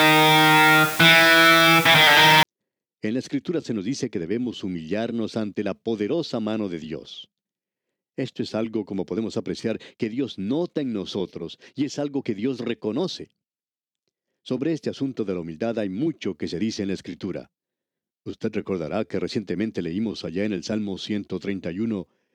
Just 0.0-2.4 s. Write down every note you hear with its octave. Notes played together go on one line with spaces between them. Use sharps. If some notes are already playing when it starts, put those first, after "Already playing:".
Already playing: D#3
E3
E3
D#3
D3
D#3